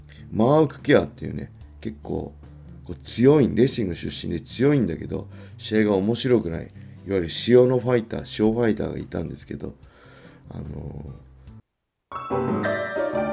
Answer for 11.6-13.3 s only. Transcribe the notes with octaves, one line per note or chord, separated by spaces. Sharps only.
C#6 E6
F#1 C3 G4 B4
G#2 F#3
D5 E5 G6 A6 A#6
D#4 F4 C#5 D5
D2 D5 G5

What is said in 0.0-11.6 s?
マークケアっていうね、結構こう強いレスリング出身で強いんだけど、試合が面白くない。いわゆる塩のファイター、塩ファイターがいたんですけど、あのー、